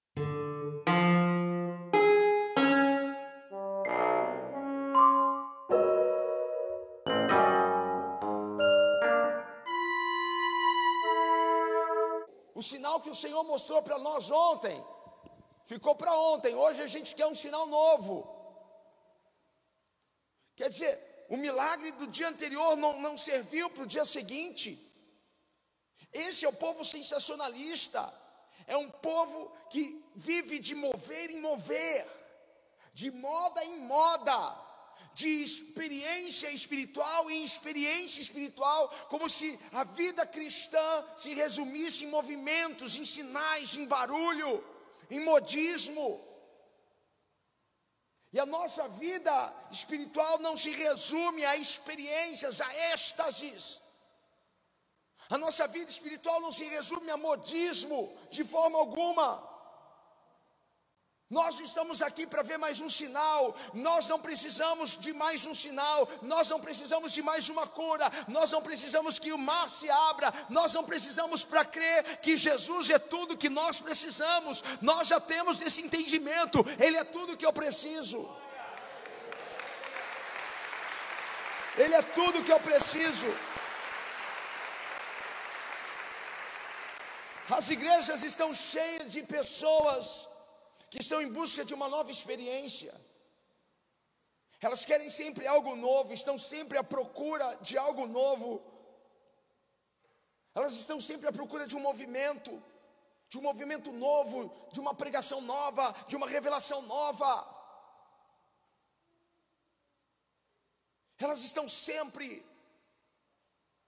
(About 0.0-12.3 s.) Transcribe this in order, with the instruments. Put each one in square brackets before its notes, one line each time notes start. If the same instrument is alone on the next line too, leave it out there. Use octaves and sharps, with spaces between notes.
[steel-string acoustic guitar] D3
[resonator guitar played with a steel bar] F3
G#4
C#4
[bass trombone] G3
[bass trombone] B1 [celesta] C7
[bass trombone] C2
C#4
[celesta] C6 D6
[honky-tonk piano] F#4 A#4 B4 C#5 D#5 E6
[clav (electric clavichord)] A1 C4 [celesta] F#7
[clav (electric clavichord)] F#2 G3 D#5 [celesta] G#5 E6
[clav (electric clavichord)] G#2
[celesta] D5 F6 F7
[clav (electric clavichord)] A#3 D4
[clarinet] F4 [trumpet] B5
[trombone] E4 [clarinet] A4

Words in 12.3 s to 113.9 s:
o sinal que o Senhor mostrou para nós ontem, ficou para ontem, hoje a gente quer um sinal novo. Quer dizer, o milagre do dia anterior não, não serviu para o dia seguinte. Esse é o povo sensacionalista, é um povo que vive de mover em mover de moda em moda, de experiência espiritual em experiência espiritual, como se a vida cristã se resumisse em movimentos, em sinais, em barulho, em modismo. E a nossa vida espiritual não se resume a experiências, a êxtases. A nossa vida espiritual não se resume a modismo de forma alguma. Nós estamos aqui para ver mais um sinal. Nós não precisamos de mais um sinal. Nós não precisamos de mais uma cura. Nós não precisamos que o mar se abra. Nós não precisamos para crer que Jesus é tudo que nós precisamos. Nós já temos esse entendimento. Ele é tudo que eu preciso. Ele é tudo que eu preciso. As igrejas estão cheias de pessoas que estão em busca de uma nova experiência. Elas querem sempre algo novo, estão sempre à procura de algo novo. Elas estão sempre à procura de um movimento, de um movimento novo, de uma pregação nova, de uma revelação nova. Elas estão sempre